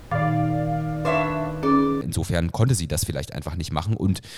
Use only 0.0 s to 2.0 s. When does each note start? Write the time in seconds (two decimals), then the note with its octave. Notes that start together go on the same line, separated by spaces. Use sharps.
0.11 A#2 D#3 D5 F5 D6 A6
1.05 D4 B4 C#5 E5 C6
1.63 C#4 G#4 D5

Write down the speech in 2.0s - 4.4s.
Insofern konnte sie das vielleicht einfach nicht machen und